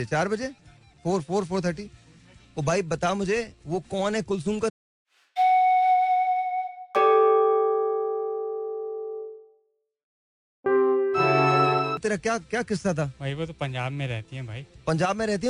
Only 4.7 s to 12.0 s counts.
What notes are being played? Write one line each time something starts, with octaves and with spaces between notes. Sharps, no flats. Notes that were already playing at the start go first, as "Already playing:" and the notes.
F#5
G4 A4 D5 G5 D6
C4 G4
C#3 E4 F#4 A4 E6